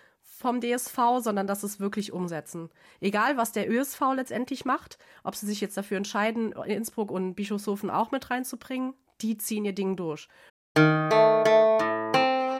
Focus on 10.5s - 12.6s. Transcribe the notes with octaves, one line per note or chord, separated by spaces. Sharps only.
D#3
A3
A3
A2
C4